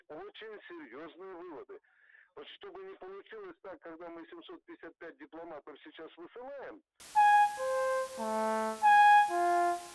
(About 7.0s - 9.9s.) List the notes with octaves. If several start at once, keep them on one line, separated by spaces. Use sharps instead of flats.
G#5
C5
A3
G#5
F4